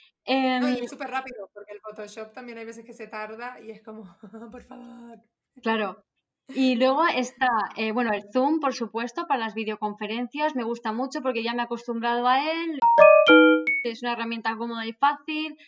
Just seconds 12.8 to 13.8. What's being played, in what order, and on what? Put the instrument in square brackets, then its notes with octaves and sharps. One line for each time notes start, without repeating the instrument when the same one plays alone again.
[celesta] A#5
D5 D#5 D6 D#7
D#4 B4 F6 D7 G7
C#7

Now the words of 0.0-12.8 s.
Em, es súper rápido, porque el Photoshop también hay veces que se tarda y es como, por favor. Claro, y luego está, eh, bueno, el Zoom, por supuesto, para las videoconferencias. Me gusta mucho porque ya me he acostumbrado a él.